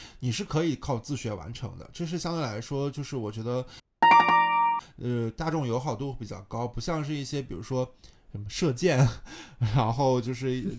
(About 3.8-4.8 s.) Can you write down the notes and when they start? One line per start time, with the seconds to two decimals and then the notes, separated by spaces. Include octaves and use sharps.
4.02 A#5
4.11 D6
4.20 A#5
4.28 D6